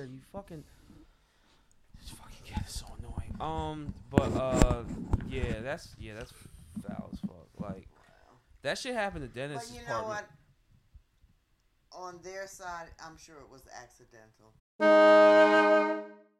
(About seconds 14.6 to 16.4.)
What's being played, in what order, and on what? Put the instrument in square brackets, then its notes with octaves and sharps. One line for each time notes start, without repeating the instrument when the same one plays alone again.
[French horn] G#3 [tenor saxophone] D#4